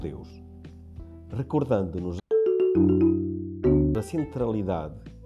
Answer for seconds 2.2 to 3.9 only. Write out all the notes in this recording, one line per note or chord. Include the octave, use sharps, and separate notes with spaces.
A4
F#4
F#4
F#2 F#3 D4 E4
F#4
E4
D2 D3 B3 D4 F#4